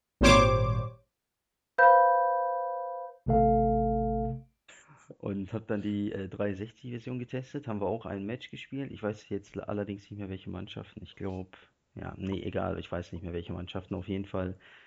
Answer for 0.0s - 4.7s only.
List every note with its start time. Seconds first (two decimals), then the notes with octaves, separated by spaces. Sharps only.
0.21 G#1 A#2 G3 C5 C#5 D6
1.78 B4 C5 F5 B5 G6
3.26 A1 C3 A3 A4 F5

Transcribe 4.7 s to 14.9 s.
Und habe dann die äh, 360-Version getestet. Haben wir auch ein Match gespielt. Ich weiß jetzt allerdings nicht mehr, welche Mannschaften. Ich glaube, ja, nee, egal. Ich weiß nicht mehr, welche Mannschaften. Auf jeden Fall,